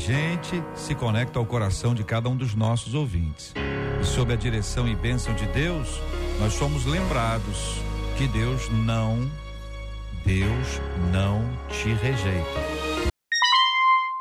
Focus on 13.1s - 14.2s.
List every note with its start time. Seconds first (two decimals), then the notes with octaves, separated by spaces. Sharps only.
13.32 A#6
13.42 B5
13.52 C6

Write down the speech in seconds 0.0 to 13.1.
gente se conecta ao coração de cada um dos nossos ouvintes. E sob a direção e bênção de Deus, nós somos lembrados que Deus não, Deus não te rejeita.